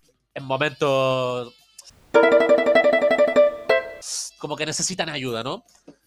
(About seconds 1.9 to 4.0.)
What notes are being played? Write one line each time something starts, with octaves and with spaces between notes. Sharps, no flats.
E4 A#4 D5
E5
D5
E5
D5
E5
D5
E5
D5
E5
D5
E5
D5
E5
D5
C5 E5